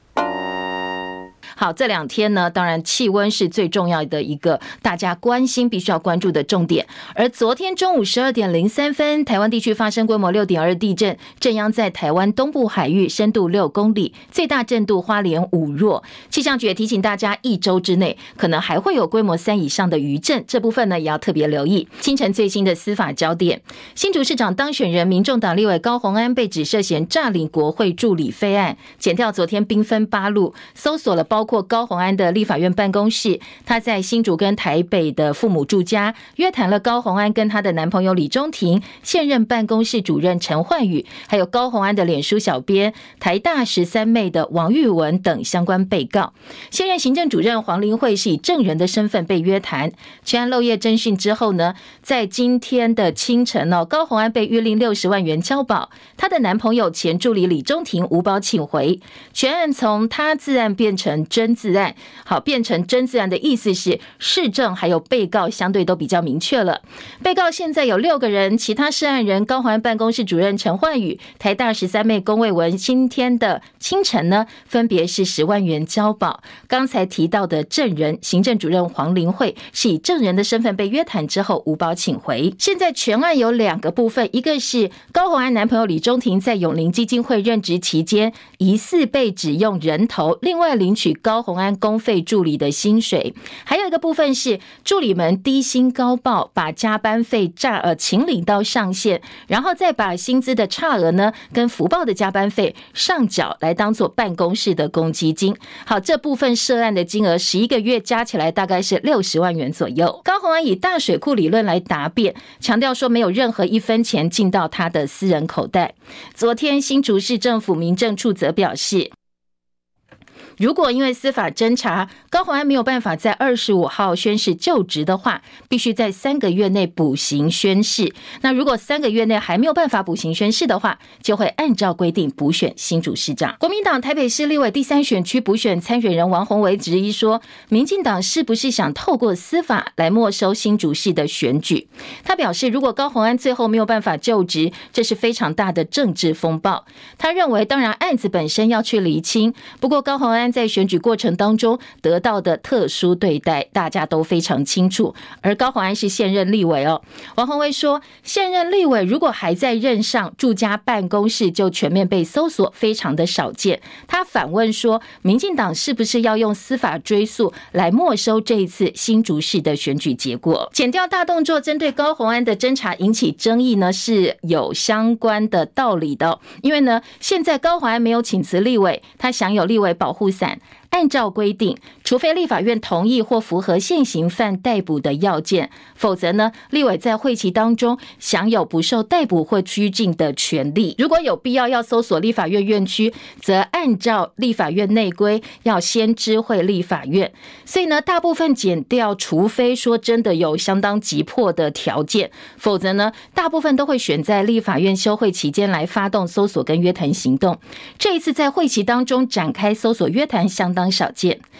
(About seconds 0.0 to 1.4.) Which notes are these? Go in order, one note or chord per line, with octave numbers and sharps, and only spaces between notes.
F#2 D4 F4 A#5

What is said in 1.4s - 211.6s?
好，这两天呢，当然气温是最重要的一个大家。关心必须要关注的重点。而昨天中午十二点零三分，台湾地区发生规模六点二地震，震央在台湾东部海域，深度六公里，最大震度花莲五弱。气象局也提醒大家，一周之内可能还会有规模三以上的余震，这部分呢也要特别留意。清晨最新的司法焦点：新竹市长当选人民众党立委高虹安被指涉嫌诈领国会助理费案，检调昨天兵分八路，搜索了包括高虹安的立法院办公室，他在新竹跟台北。的父母住家约谈了高虹安跟她的男朋友李中庭、现任办公室主任陈焕宇，还有高虹安的脸书小编台大十三妹的王玉文等相关被告。现任行政主任黄玲慧是以证人的身份被约谈。全案漏夜侦讯之后呢，在今天的清晨哦，高虹安被约令六十万元交保，她的男朋友前助理李中庭无保请回。全案从他自案变成真自案，好，变成真自案的意思是市政还有。被告相对都比较明确了。被告现在有六个人，其他涉案人高虹安办公室主任陈焕宇、台大十三妹龚卫文，今天的清晨呢，分别是十万元交保。刚才提到的证人行政主任黄玲慧是以证人的身份被约谈之后无保请回。现在全案有两个部分，一个是高虹安男朋友李中庭在永龄基金会任职期间疑似被指用人头另外领取高虹安公费助理的薪水，还有一个部分是助助理们低薪高报，把加班费榨呃请领到上限，然后再把薪资的差额呢跟福报的加班费上缴来当做办公室的公积金。好，这部分涉案的金额十一个月加起来大概是六十万元左右。高虹安以大水库理论来答辩，强调说没有任何一分钱进到他的私人口袋。昨天新竹市政府民政处则表示。如果因为司法侦查，高虹安没有办法在二十五号宣誓就职的话，必须在三个月内补行宣誓。那如果三个月内还没有办法补行宣誓的话，就会按照规定补选新主市长。国民党台北市立委第三选区补选参选人王宏维质疑说，民进党是不是想透过司法来没收新主市的选举？他表示，如果高虹安最后没有办法就职，这是非常大的政治风暴。他认为，当然案子本身要去厘清，不过高虹安。在选举过程当中得到的特殊对待，大家都非常清楚。而高虹安是现任立委哦，王宏威说，现任立委如果还在任上，住家办公室就全面被搜索，非常的少见。他反问说，民进党是不是要用司法追诉来没收这一次新竹市的选举结果？减掉大动作针对高虹安的侦查引起争议呢，是有相关的道理的。因为呢，现在高虹安没有请辞立委，他享有立委保护伞。按照规定，除非立法院同意或符合现行犯逮捕的要件，否则呢，立委在会期当中享有不受逮捕或拘禁的权利。如果有必要要搜索立法院院区，则按照立法院内规要先知会立法院。所以呢，大部分减掉，除非说真的有相当急迫的条件，否则呢，大部分都会选在立法院休会期间来发动搜索跟约谈行动。这一次在会期当中展开搜索约谈，相当少见。